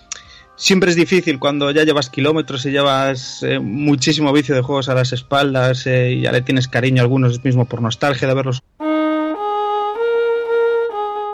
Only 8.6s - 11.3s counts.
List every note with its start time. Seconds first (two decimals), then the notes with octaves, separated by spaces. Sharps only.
8.81 D#4
9.37 G#4
9.98 A#4
10.48 A#4
10.92 G#4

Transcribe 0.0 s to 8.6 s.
Siempre es difícil cuando ya llevas kilómetros y llevas eh, muchísimo vicio de juegos a las espaldas eh, y ya le tienes cariño a algunos mismo por nostalgia de haberlos